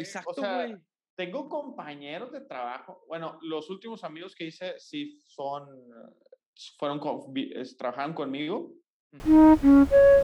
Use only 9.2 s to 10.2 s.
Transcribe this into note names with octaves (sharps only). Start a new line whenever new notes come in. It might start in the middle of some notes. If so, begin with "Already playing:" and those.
D#4
C#4
C#5